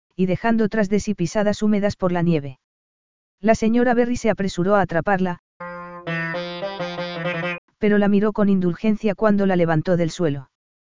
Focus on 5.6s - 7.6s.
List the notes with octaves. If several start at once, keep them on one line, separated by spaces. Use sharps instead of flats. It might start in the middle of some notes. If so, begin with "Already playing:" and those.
Already playing: F3
E3
F3
G3
F3
F3
E3
F3
E3
F3